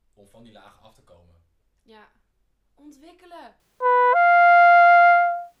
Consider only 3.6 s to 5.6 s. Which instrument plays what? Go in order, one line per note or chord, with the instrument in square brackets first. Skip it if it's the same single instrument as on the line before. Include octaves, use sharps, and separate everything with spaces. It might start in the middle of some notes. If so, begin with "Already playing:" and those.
[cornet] B4
F5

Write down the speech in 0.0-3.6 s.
Om van die lagen af te komen. ja. Ontwikkelen.